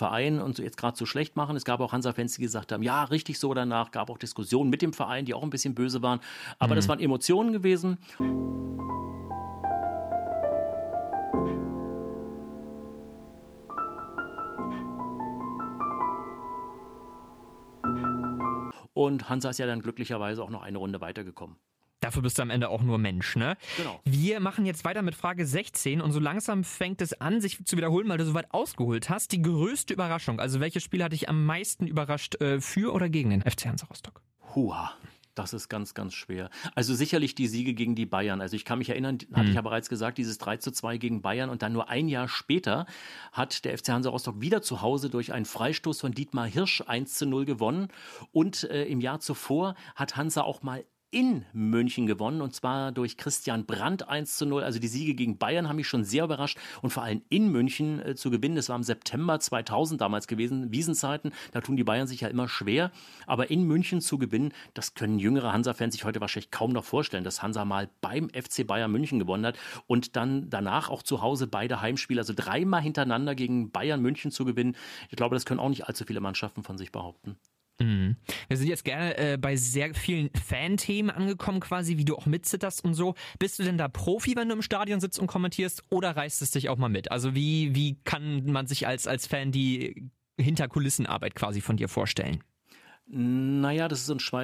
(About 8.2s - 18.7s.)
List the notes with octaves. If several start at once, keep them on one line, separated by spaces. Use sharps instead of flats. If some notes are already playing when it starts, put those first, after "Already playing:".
Already playing: F1 F2 C3 C6
C6
B5
G5
G5
F5
F5
E5
F5
F5
E5
D5
E5
E5
F5
G5
D2 C3 F3 C6
D6
E6
E6
F6
E6
B1 B2 C6
C6
B5
A5
C6
E6
D6
C6
B5
E2 B2 E6
E6
E6
C6
D6